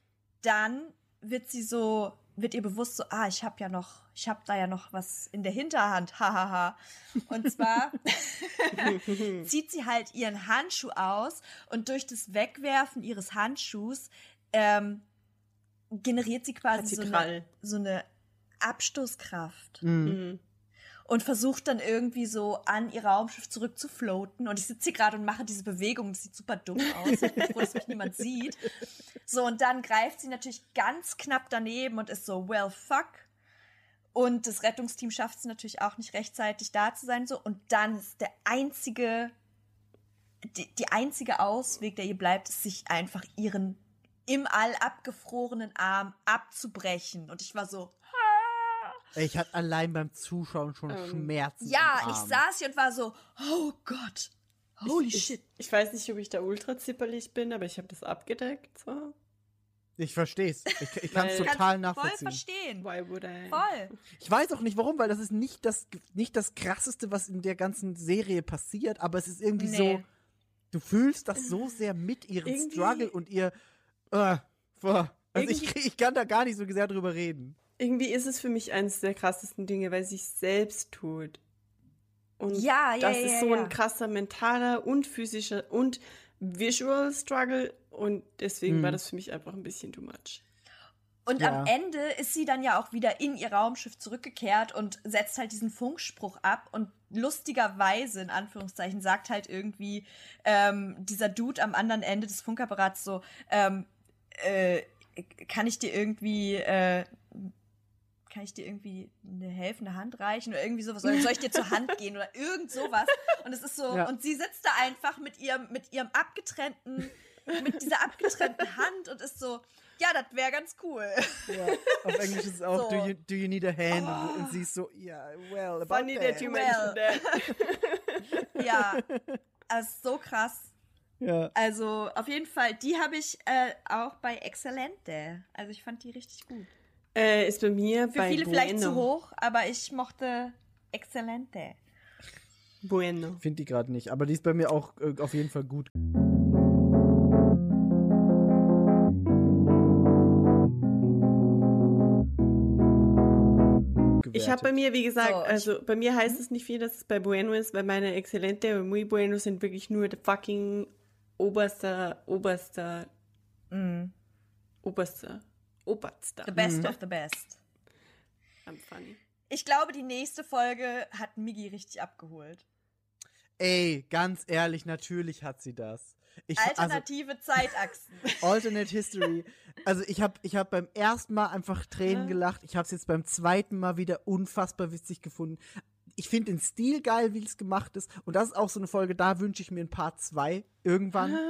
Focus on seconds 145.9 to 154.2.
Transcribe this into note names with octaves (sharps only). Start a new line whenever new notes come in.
E2
C#3 F#3 A3 C4
E2
C#3 F#3 A3 C4
E2
C#3 F#3 A3 C4
E2
C#3 F#3 A3 C4
F3
G#3 C4
F3
G#3 C4
F3
G#3 C4
F3
G#3 C4
F#2
D3 G3 B3 E4
F#2
D3 G3 B3 E4
F#2
D3 G3 B3 E4
F#2
D3 G3 B3 E4
B2
G#3 C4
B2
G#3 C4
B2
G#3 C4
B2
G#3 C4
C#2
B2 G#3 B3 E4
C#2
B2 G#3 B3 E4
C#2
B2 G#3 B3 E4
C#2
B2 G#3 B3 E4
C2
B2 G#3 C4 D#4